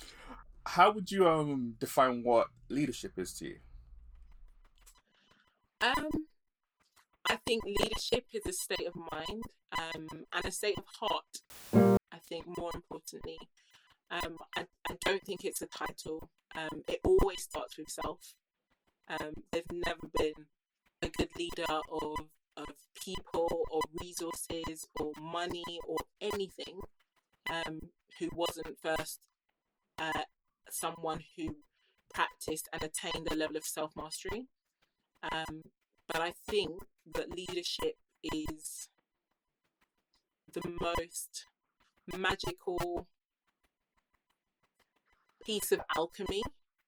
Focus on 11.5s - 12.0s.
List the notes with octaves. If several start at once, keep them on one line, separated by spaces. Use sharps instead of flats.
A#2 G3 A#3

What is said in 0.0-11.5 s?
How would you um define what leadership is to you? Um, I think leadership is a state of mind um, and a state of heart.